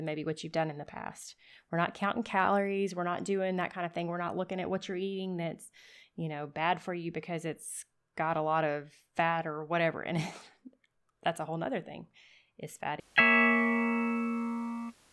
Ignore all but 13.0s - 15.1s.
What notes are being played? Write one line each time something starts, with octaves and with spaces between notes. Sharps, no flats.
A#3 C#5 E5 G#5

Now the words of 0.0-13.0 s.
maybe what you've done in the past. We're not counting calories. We're not doing that kind of thing. We're not looking at what you're eating that's, you know, bad for you because it's got a lot of fat or whatever in it. that's a whole nother thing. Is fat